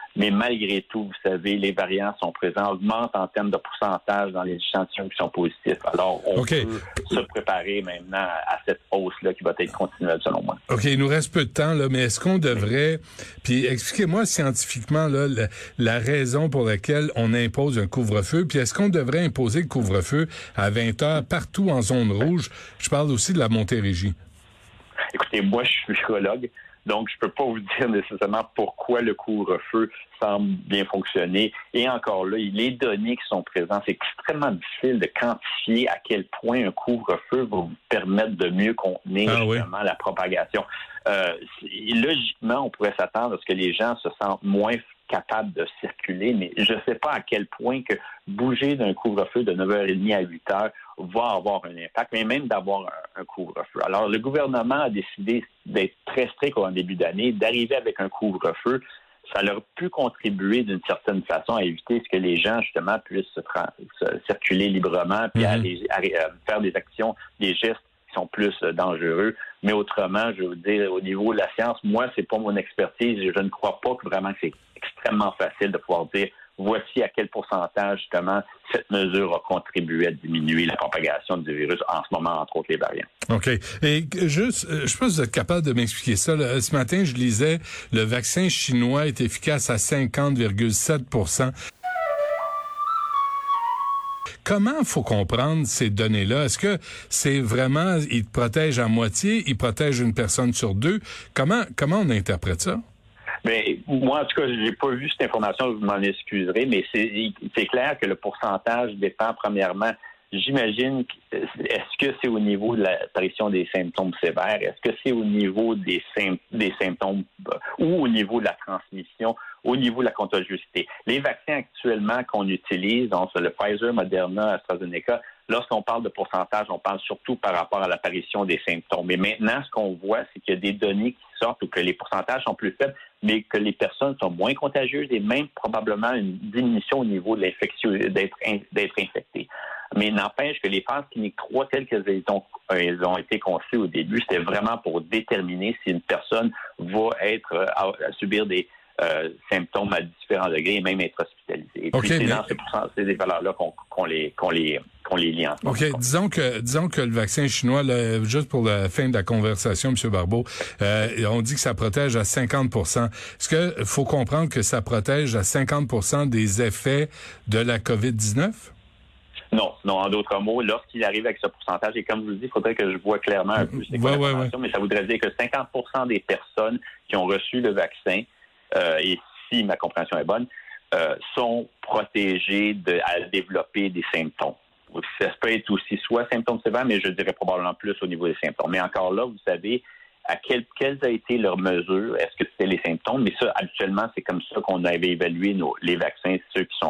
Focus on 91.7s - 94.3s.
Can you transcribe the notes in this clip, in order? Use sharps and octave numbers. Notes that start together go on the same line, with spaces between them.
F#5
E5
D5
D5
E5
D6
E6
D6
D6
C#6
A#5
B5
C#6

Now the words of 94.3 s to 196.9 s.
Comment faut comprendre ces données-là? Est-ce que c'est vraiment, il protège à moitié, il protège une personne sur deux? Comment, comment on interprète ça? Mais moi, en tout cas, j'ai pas vu cette information, vous m'en excuserez, mais c'est clair que le pourcentage dépend premièrement. J'imagine, est-ce que c'est au niveau de l'apparition des symptômes sévères? Est-ce que c'est au niveau des, des symptômes ou au niveau de la transmission, au niveau de la contagiosité? Les vaccins actuellement qu'on utilise, donc le Pfizer, Moderna, AstraZeneca, lorsqu'on parle de pourcentage, on parle surtout par rapport à l'apparition des symptômes. Mais maintenant, ce qu'on voit, c'est qu'il y a des données qui où que les pourcentages sont plus faibles, mais que les personnes sont moins contagieuses et même probablement une diminution au niveau de l'infection, d'être d'être infectées. Mais n'empêche que les phases cliniques 3 telles qu'elles ont, elles ont été conçues au début, c'était vraiment pour déterminer si une personne va être euh, à, subir des euh, symptômes à différents degrés et même être hospitalisée. Et puis c'est dans ces, ces valeurs-là qu'on les qu'on les qu'on les lie ensemble. OK, disons que disons que le vaccin chinois, juste pour la fin de la conversation, M. Barbeau, euh, on dit que ça protège à 50% Est-ce que faut comprendre que ça protège à 50% des effets de la COVID-19? Non, non, en d'autres mots, lorsqu'il arrive avec ce pourcentage, et comme je vous le dis, il faudrait que je vois clairement un peu c'est quoi mais ça voudrait dire que 50% des personnes qui ont reçu le vaccin, euh, et si ma compréhension est bonne, euh, sont protégées de, à développer des symptômes. Ça peut être aussi soit symptômes sévères, mais je dirais probablement plus au niveau des symptômes. Mais encore là, vous savez, à quelles a été leurs mesures? Est-ce que c'était les symptômes? Mais ça, habituellement, c'est comme ça qu'on avait évalué nos, les vaccins, ceux qui sont